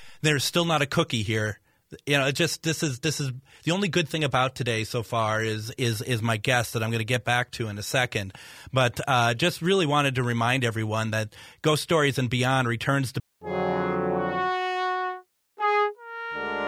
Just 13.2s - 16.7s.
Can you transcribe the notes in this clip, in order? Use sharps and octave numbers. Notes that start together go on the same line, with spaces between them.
F2 D3 F#3 G#4
F#4
G#4
A#4
D2 D3 G#3 D4